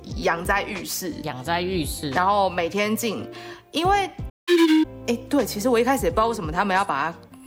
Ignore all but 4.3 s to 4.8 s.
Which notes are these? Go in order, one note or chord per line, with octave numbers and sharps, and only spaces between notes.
F4
E4
D#4